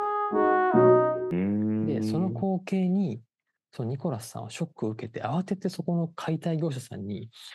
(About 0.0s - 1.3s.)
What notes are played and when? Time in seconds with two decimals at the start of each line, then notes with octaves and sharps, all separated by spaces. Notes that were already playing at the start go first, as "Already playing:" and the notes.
Already playing: G#4
0.31 G#3 D#4 F#4 G#4
0.73 B2 F#3 C#4 D#4 F#4
1.15 F#4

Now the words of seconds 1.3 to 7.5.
で、その光景に、そのニコラスさんはショックを受けて、慌ててそこの解体業者さんに、